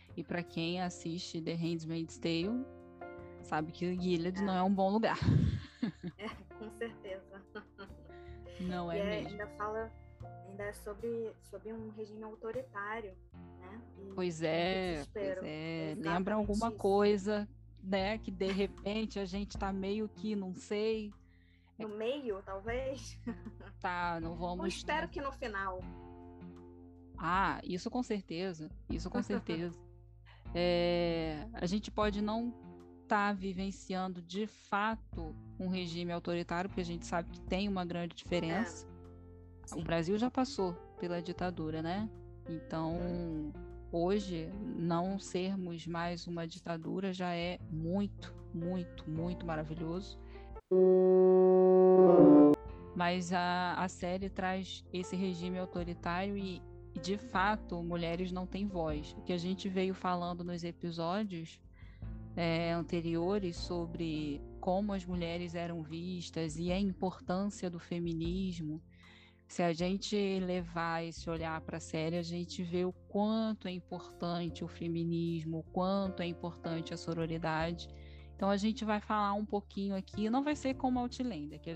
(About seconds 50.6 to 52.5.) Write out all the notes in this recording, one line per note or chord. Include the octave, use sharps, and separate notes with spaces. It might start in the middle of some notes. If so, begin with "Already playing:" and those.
F#3
F#3
F3
D3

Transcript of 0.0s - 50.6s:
e para quem assiste The Handmaid's Tale, sabe que Gilead é. não é um bom lugar. É, com certeza. Não é, e mesmo. Ainda fala ainda é sobre, sobre um regime autoritário, né? E pois é, pois é. Lembra alguma isso. coisa, né? Que de repente a gente está meio que, não sei, no meio, talvez. Tá, não vamos. Eu espero que no final. Ah, isso com certeza. Isso com certeza. é, a gente pode não estar tá vivenciando de fato um regime autoritário, porque a gente sabe que tem uma grande diferença. É. O Brasil já passou pela ditadura, né? Então, hoje, não sermos mais uma ditadura já é muito, muito, muito maravilhoso